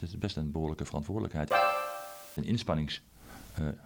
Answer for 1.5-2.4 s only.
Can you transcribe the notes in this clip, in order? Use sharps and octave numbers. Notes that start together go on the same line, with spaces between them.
C5 D5 F5 G5 E6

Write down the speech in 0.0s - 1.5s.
Dat is best een behoorlijke verantwoordelijkheid.